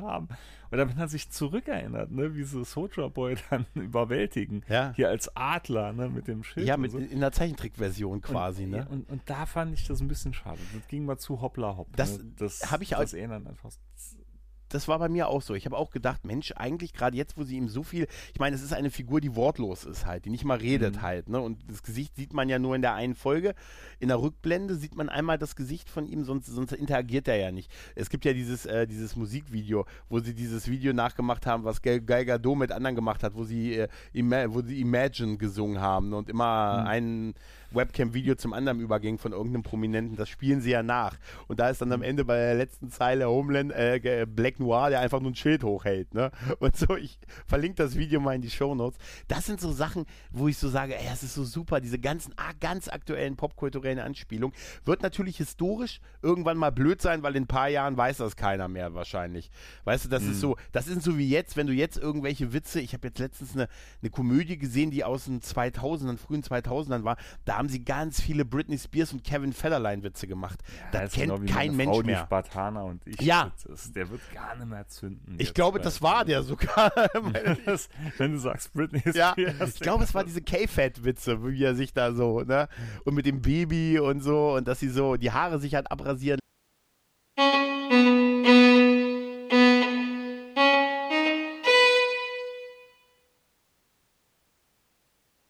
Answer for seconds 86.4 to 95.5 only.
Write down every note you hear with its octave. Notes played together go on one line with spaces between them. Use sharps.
C#4
B3
B3
B3
C#4
D#4
B4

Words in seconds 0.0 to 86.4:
haben. Und dann hat er sich zurückerinnert, ne, wie so Soldier Boy dann überwältigen. Ja. Hier als Adler, ne, mit dem Schild. Ja, mit, so. in der Zeichentrickversion quasi, und, ne? Und, und da fand ich das ein bisschen schade. Das ging mal zu hoppla hopp. Das, ne? das habe ich auch. Das erinnern einfach das war bei mir auch so. Ich habe auch gedacht, Mensch, eigentlich gerade jetzt, wo sie ihm so viel, ich meine, es ist eine Figur, die wortlos ist halt, die nicht mal redet mhm. halt, ne? Und das Gesicht sieht man ja nur in der einen Folge. In der Rückblende sieht man einmal das Gesicht von ihm, sonst, sonst interagiert er ja nicht. Es gibt ja dieses, äh, dieses Musikvideo, wo sie dieses Video nachgemacht haben, was Gal Gadot mit anderen gemacht hat, wo sie, äh, wo sie Imagine gesungen haben und immer mhm. ein Webcam-Video zum anderen überging von irgendeinem Prominenten. Das spielen sie ja nach. Und da ist dann am. Ende bei der letzten Zeile Homeland, äh, Black Black Noir, der einfach nur ein Schild hochhält, ne? Und so, ich verlinke das Video mal in die Show Notes. Das sind so Sachen, wo ich so sage, ey, das ist so super, diese ganzen ah, ganz aktuellen popkulturellen Anspielungen. Wird natürlich historisch irgendwann mal blöd sein, weil in ein paar Jahren weiß das keiner mehr wahrscheinlich. Weißt du, das mhm. ist so, das ist so wie jetzt, wenn du jetzt irgendwelche Witze, ich habe jetzt letztens eine, eine Komödie gesehen, die aus den 2000ern, frühen 2000ern war, da haben sie ganz viele Britney Spears und Kevin Federline Witze gemacht. Ja, das, das kennt genau kein Mensch Frau, mehr. Spartaner und ich. Ja. Das, der wird gar gar nicht mehr zünden. Ich glaube, das war der sogar. das, wenn du sagst, Britney ist ja, ich glaube, es war diese K-Fat-Witze, wie er sich da so, ne? Und mit dem Baby und so und dass sie so die Haare sich hat abrasieren